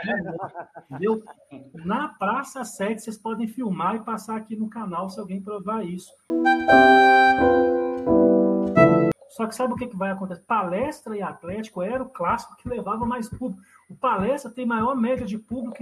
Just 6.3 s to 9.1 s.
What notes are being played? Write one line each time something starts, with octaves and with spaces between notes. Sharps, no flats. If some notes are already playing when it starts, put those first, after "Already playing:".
Already playing: B3 E4
G5
C4 G4 C5 E5 G5
C4 F4 B4
G3 B3 E4 B4
D3 F3 A3 E4 B4 E5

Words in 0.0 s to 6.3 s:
é. entendeu? Na Praça 7, vocês podem filmar e passar aqui no canal se alguém provar isso.